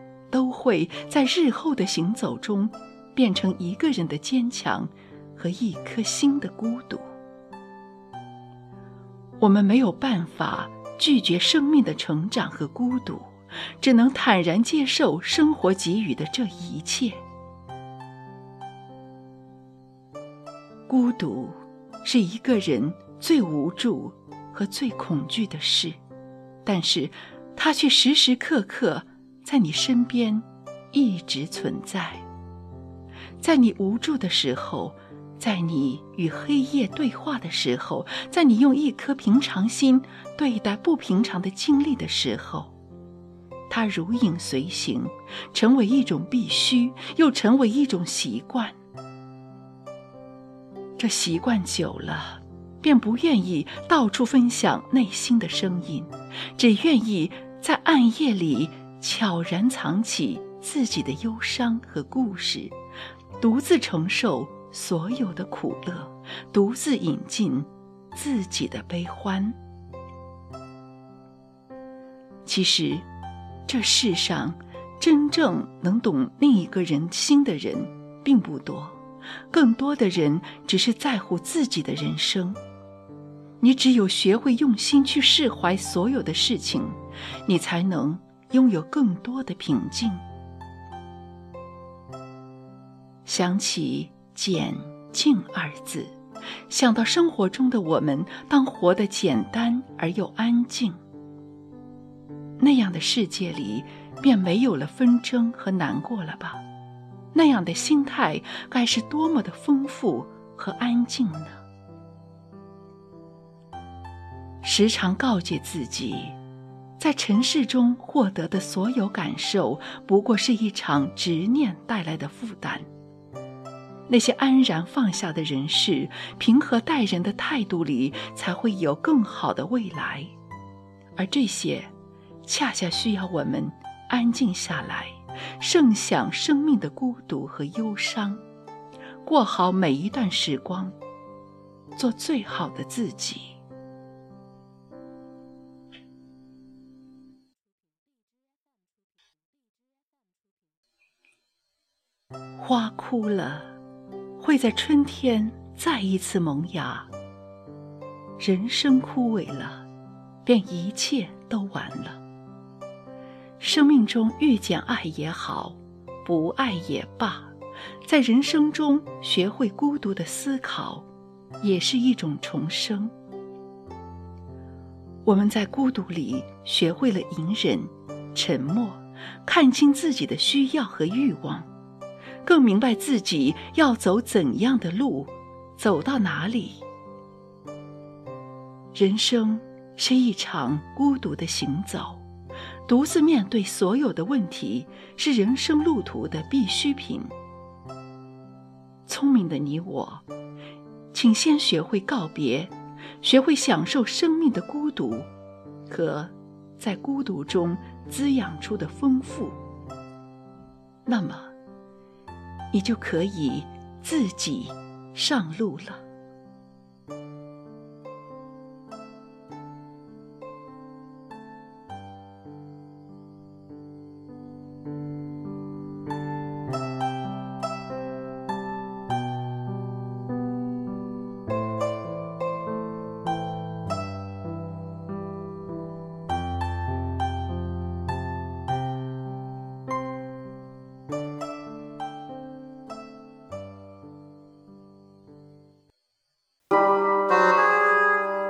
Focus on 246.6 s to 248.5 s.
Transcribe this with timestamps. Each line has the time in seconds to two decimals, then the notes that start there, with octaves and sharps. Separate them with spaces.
246.71 G3 D#4 B5
247.30 F#3 F#4 C5
247.58 G#4